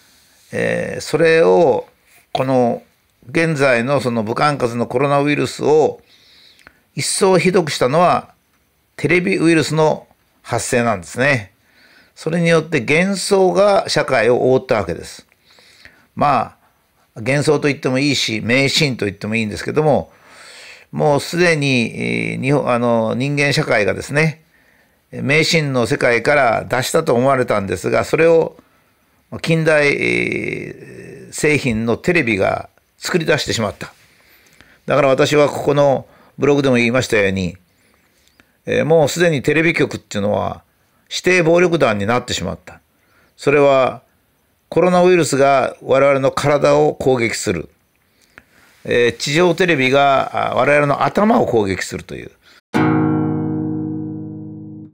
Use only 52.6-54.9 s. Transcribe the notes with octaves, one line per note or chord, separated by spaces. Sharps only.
G#2 B2 D#3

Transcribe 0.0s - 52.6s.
えー、それを、この現在のその武漢風のコロナウイルスを一層ひどくしたのはテレビウイルスの発生なんですね。それによって幻想が社会を覆ったわけです。まあ、幻想と言ってもいいし、迷信と言ってもいいんですけども、もうすでに日本あの人間社会がですね迷信の世界から脱したと思われたんですがそれを近代製品のテレビが作り出してしまった。だから私はここのブログでも言いましたようにもうすでにテレビ局っていうのは指定暴力団になってしまった。それはコロナウイルスが我々の体を攻撃する。えー、地上テレビが我々の頭を攻撃するという、